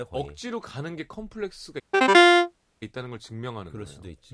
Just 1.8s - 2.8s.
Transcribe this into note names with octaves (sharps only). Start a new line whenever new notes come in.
G4
C4
G3
F4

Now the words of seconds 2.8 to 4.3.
있다는 걸 증명하는 그럴 거예요. 수도 있지.